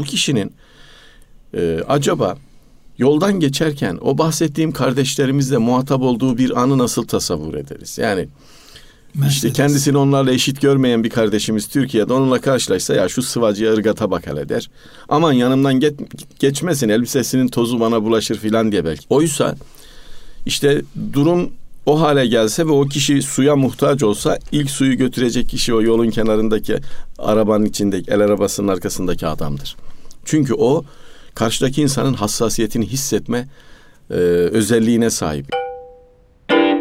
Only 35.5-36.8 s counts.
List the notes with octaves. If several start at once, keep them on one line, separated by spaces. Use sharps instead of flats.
B4 G5
D4 E4 G4 A#4 B4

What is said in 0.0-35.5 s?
bu kişinin e, acaba yoldan geçerken o bahsettiğim kardeşlerimizle muhatap olduğu bir anı nasıl tasavvur ederiz? Yani Mercedes. İşte kendisini onlarla eşit görmeyen bir kardeşimiz Türkiye'de onunla karşılaşsa ya şu sıvacıya ırgata bak hele der. Aman yanımdan get, geçmesin elbisesinin tozu bana bulaşır filan diye belki. Oysa işte durum o hale gelse ve o kişi suya muhtaç olsa ilk suyu götürecek kişi o yolun kenarındaki arabanın içindeki el arabasının arkasındaki adamdır. Çünkü o karşıdaki insanın hassasiyetini hissetme e, özelliğine sahip.